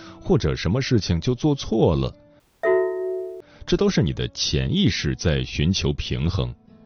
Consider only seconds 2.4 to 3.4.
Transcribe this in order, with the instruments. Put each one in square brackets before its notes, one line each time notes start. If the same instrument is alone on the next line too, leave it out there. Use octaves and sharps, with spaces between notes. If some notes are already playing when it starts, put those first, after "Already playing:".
[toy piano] E4 F#4 A4 E5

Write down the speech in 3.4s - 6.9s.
这都是你的潜意识在寻求平衡，